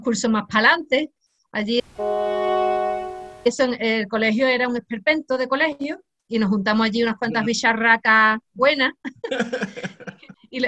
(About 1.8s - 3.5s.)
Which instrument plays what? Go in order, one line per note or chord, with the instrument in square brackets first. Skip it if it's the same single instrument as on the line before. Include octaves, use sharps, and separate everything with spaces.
[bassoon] G#3 [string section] F#4